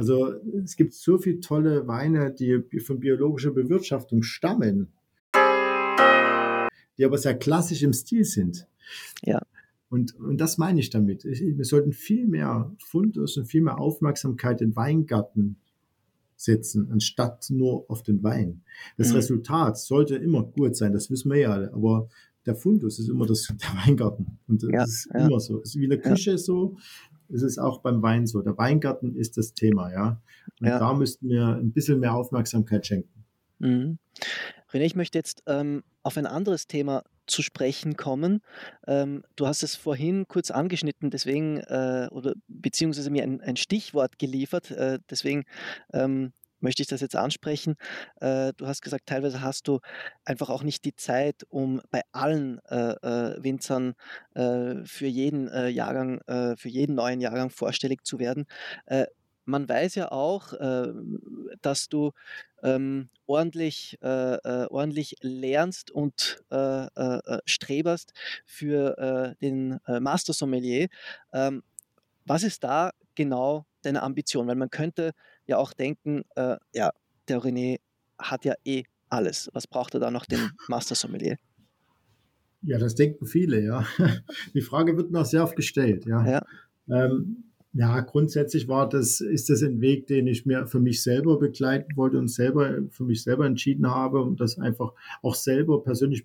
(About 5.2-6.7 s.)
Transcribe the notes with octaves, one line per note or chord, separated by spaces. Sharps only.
G3 C4 G#4
A#2 C4 D#5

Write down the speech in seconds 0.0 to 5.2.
also es gibt so viele tolle Weine, die von biologischer Bewirtschaftung stammen,